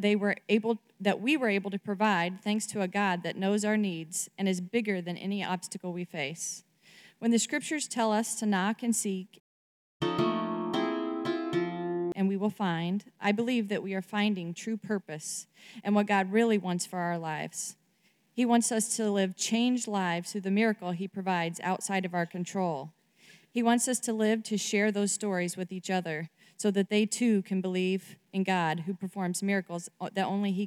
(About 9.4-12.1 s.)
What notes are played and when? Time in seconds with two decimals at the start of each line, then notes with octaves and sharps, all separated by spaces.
10.02 F3 C#4 D#4 A4
10.18 F3 A3 A#3 C#4
10.73 C4 E4 G#4
11.25 E4 F4
11.53 F3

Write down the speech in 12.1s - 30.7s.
and we will find, I believe that we are finding true purpose and what God really wants for our lives. He wants us to live changed lives through the miracle He provides outside of our control. He wants us to live to share those stories with each other so that they too can believe in God who performs miracles that only He